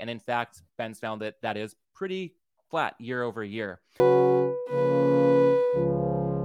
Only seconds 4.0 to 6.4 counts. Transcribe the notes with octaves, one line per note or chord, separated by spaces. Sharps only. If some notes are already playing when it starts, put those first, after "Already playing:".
Already playing: C#3 F#3 C#4 F#4 B4
C#3 F3 A#3 C#4 B4
C#2 C#3 F3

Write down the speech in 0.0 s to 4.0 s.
And in fact, Ben's found that that is pretty flat year over year.